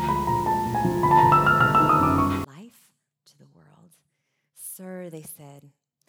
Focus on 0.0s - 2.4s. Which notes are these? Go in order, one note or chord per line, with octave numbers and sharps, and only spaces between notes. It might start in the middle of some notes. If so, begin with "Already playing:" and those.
Already playing: D2 F3 A#5
G#3 B5
A#1 A#5
G#3 A5
A#1
G#5
F3
G1 B5
A5
G1 A#5
E6
G#3
F6
G1 F6
E6
D#3
D#6
F#2 D6
G3 C#6